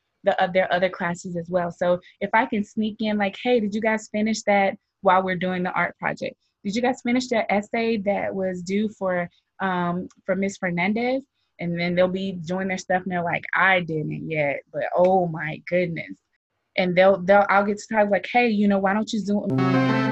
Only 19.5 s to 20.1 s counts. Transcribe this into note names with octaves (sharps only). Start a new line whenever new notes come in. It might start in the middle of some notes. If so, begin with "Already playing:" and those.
Already playing: C3
F#3
C4
A3